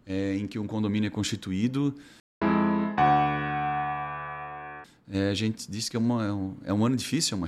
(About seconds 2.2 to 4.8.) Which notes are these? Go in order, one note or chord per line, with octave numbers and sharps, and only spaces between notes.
F2 G#3 E4
D2 F#5